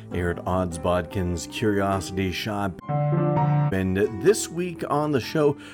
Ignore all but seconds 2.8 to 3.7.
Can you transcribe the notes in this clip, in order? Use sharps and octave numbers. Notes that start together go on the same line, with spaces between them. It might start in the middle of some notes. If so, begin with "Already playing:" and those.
Already playing: C6
D3
F3 D4
D3 A#5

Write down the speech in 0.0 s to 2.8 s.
here at Odds Bodkins Curiosity Shoppe.